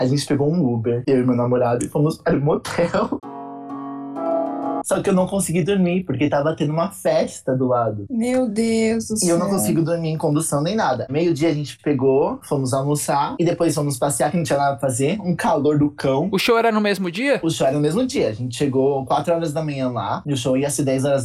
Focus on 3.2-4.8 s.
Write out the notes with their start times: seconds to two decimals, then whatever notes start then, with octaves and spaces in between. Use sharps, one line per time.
3.23 C#3 F#3 A#3
3.69 C#3 F#3 A#3 F#4
4.16 C#3 E3 G3 A#3 E4
4.26 E4
4.31 D#4
4.46 B3
4.62 C#3 E3 G3 A#3 C#4